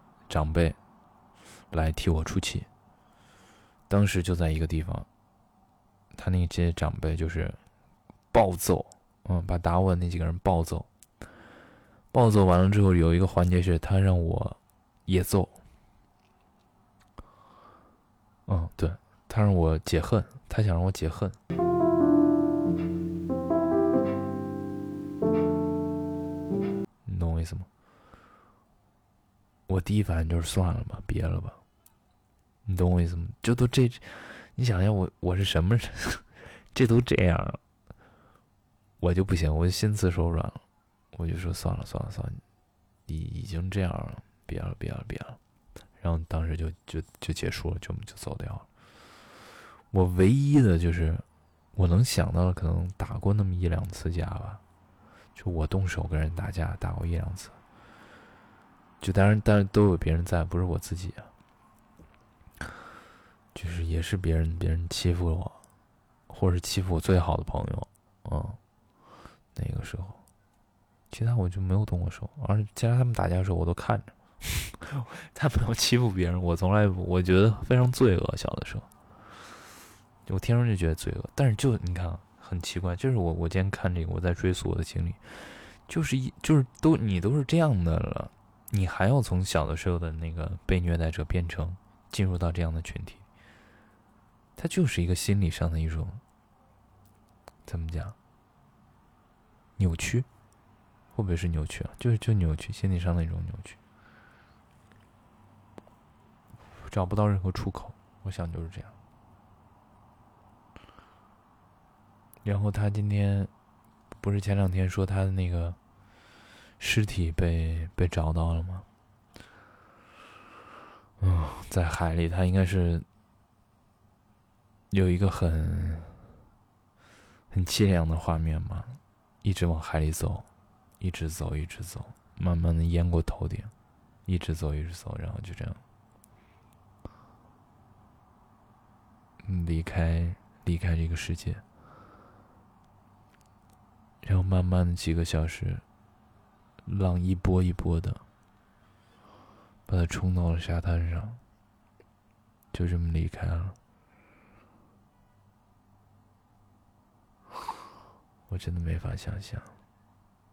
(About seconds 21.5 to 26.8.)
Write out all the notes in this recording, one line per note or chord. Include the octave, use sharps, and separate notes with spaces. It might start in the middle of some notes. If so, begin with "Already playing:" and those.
Already playing: F2 C3 E3
F4
E4
D4
F2 E3
C4
E4
G4
G2 D3 C4
F2 D3 A3
A2 E3 G3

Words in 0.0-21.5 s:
长辈来替我出气。当时就在一个地方，他那些长辈就是暴揍，嗯，把打我的那几个人暴揍。暴揍完了之后，有一个环节是他让我也揍。嗯，对他让我解恨，他想让我解恨，